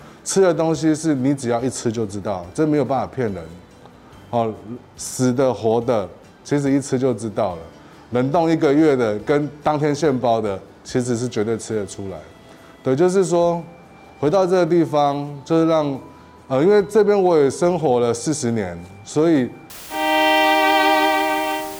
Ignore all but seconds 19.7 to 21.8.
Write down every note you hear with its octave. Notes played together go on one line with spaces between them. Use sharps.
D#4 G4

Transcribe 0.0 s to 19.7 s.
吃的东西是你只要一吃就知道，这没有办法骗人。哦，死的活的，其实一吃就知道了。冷冻一个月的跟当天现包的，其实是绝对吃得出来。对，就是说，回到这个地方，就是让，呃，因为这边我也生活了四十年，所以